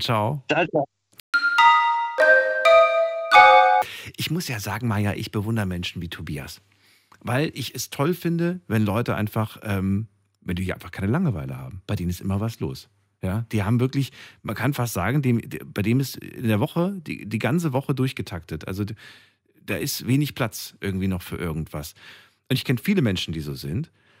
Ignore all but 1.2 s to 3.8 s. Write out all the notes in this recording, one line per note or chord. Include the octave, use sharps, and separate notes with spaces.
F6
A#5 D#6 B6
C5 D#5 G6
E5 D#6 D7
C5 F#5 G#5 D6 D#6 F#6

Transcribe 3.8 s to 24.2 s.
Ich muss ja sagen, Maja, ich bewundere Menschen wie Tobias. Weil ich es toll finde, wenn Leute einfach, ähm, wenn die einfach keine Langeweile haben. Bei denen ist immer was los. Ja, die haben wirklich, man kann fast sagen, dem, bei dem ist in der Woche, die, die ganze Woche durchgetaktet. Also da ist wenig Platz irgendwie noch für irgendwas. Und ich kenne viele Menschen, die so sind.